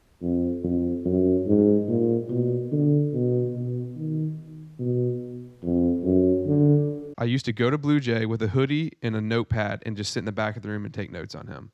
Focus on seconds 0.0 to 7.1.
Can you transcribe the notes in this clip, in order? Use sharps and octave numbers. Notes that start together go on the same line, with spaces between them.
F2
F2
F#2
G#2
A#2
B2
D3
B2
B2
D#3
B2
F2
F#2
D3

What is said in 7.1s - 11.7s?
I used to go to Blue Jay with a hoodie and a notepad and just sit in the back of the room and take notes on him.